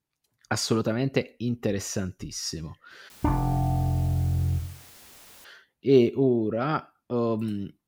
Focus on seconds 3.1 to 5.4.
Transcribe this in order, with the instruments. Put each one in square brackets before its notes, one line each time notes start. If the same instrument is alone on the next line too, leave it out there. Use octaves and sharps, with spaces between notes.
[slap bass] F1 D4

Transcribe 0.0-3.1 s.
assolutamente interessantissimo.